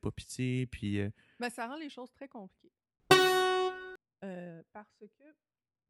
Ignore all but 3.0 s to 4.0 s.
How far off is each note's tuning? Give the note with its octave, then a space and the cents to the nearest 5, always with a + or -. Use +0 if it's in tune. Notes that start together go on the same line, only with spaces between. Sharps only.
F#4 +5